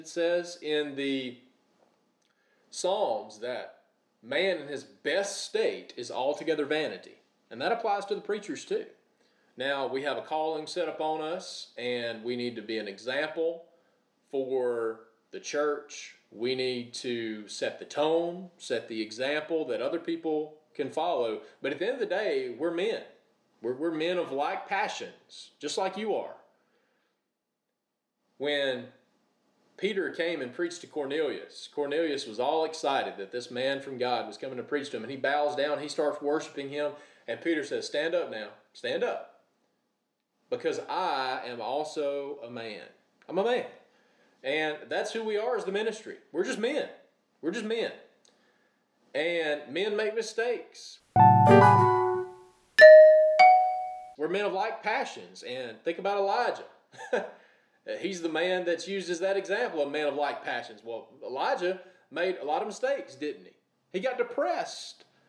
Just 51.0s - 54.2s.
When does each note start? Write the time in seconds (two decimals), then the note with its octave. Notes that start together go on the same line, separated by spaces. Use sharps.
51.16 A2 C3 F#3 F#5 A5
51.47 A#3 G4 G#4 D5
51.61 G#5 B5 D6 F#6
51.78 F#4
52.79 D#5 A6
53.39 F#5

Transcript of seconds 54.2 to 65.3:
We're men of like passions. And think about Elijah. He's the man that's used as that example of man of like passions. Well, Elijah made a lot of mistakes, didn't he? He got depressed.